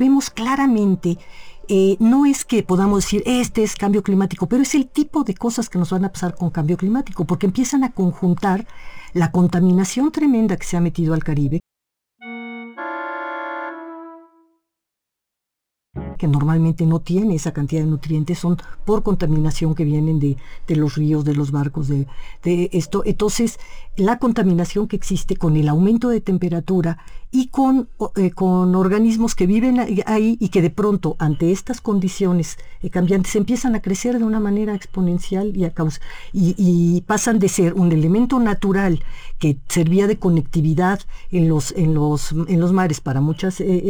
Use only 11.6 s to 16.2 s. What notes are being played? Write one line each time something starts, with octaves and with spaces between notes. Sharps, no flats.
A#3 F#5
D4 E4 F4 C#5
D2 C#3 E3 F#3 G#3 C#4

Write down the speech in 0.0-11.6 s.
vemos claramente eh, no es que podamos decir, este es cambio climático, pero es el tipo de cosas que nos van a pasar con cambio climático, porque empiezan a conjuntar la contaminación tremenda que se ha metido al Caribe,